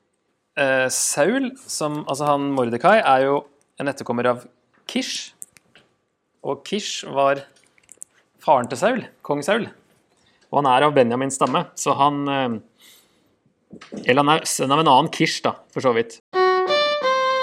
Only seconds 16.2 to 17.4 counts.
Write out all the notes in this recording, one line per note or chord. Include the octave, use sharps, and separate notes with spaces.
F#4
D5
C5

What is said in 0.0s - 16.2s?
Eh, Saul, som, altså han Mordekai, er jo en etterkommer av Kish. Og Kish var faren til Saul, kong Saul. Og han er av Benjamins stamme, så han eh, Eller han er sønn av en annen Kish, da, for så vidt.